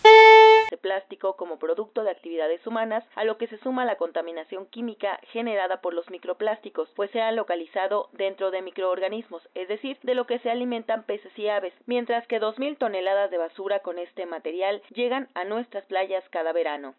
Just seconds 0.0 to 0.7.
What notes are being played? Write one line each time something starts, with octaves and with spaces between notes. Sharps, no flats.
A4